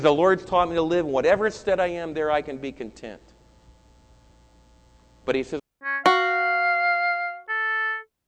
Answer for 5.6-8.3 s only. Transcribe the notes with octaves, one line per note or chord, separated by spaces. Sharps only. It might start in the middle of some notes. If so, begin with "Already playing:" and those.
C#4
F#4 F5
A4